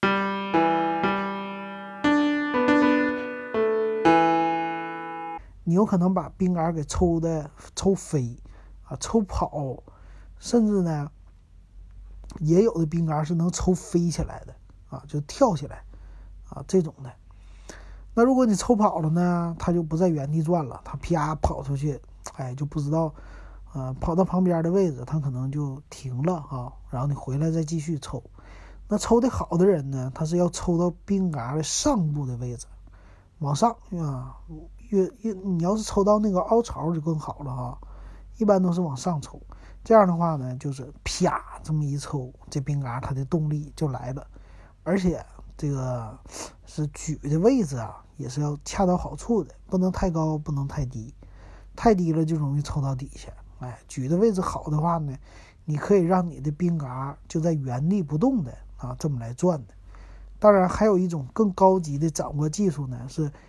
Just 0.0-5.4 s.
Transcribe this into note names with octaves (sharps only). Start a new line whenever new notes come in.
G3
E3
G3
D4
B3
D4
B3
A3
E3